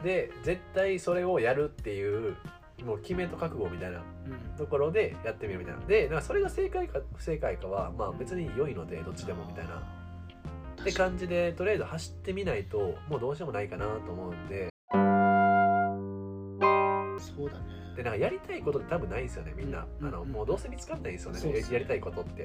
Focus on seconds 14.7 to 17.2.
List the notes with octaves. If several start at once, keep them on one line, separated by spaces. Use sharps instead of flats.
G2 F5 B5
G3 G4 D#5 C6